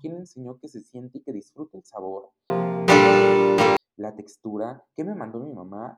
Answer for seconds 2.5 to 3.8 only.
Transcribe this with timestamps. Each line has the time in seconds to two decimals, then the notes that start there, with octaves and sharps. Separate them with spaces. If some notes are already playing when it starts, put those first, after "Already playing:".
Already playing: C3 F3 A#3 F4
2.88 A#2 G3 D4 F4 A4
3.58 G3 A#3 F4 A4